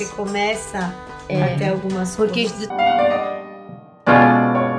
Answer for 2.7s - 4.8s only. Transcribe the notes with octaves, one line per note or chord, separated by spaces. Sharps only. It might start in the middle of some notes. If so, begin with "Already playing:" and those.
Already playing: G3 F#5
F5
F#5
D5
D#5
B2 G#3 C#4 F4 A4 D5
C#5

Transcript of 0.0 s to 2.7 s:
que começa É. a ter algumas Porque coisas.